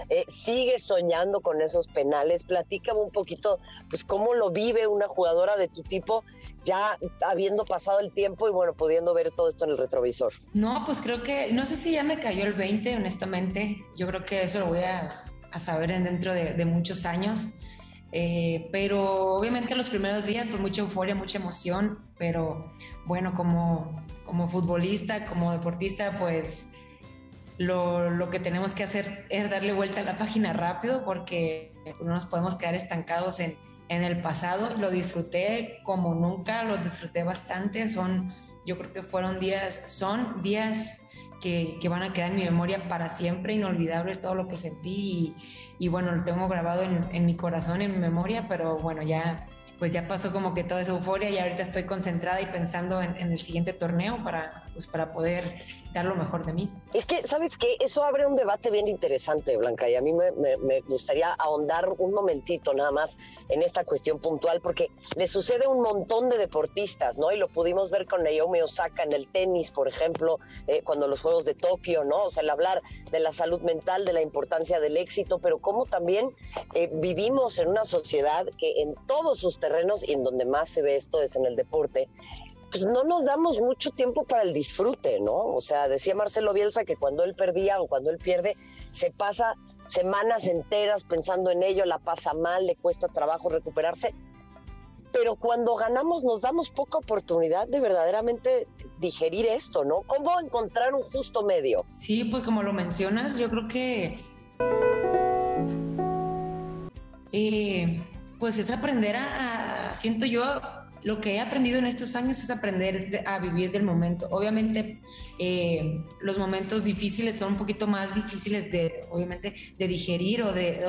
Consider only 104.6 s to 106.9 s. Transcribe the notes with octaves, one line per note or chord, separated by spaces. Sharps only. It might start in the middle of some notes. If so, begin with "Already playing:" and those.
Already playing: B2 A3 C#4 B4 E5
A4
B4
B4
F#4
F#4
E3 A3 C#4
F#4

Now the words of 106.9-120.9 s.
eh, pues es aprender a, siento yo, lo que he aprendido en estos años es aprender a vivir del momento. Obviamente eh, los momentos difíciles son un poquito más difíciles de, obviamente, de digerir o de